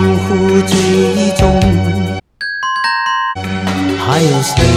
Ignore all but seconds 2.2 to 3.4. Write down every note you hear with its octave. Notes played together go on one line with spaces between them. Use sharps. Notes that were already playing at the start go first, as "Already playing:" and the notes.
G6 G#6
C6
G#6
A#5 G6 A#6
C6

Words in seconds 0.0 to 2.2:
惚追忆中，